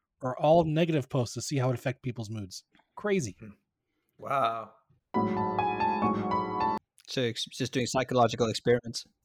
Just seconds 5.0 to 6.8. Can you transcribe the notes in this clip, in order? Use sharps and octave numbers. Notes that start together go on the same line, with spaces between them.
A1 G#2 F#3 B5
A5
G#5
A5
A1 G#2 F#3 C#6
B5
A5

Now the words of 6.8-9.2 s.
So just doing psychological experiments.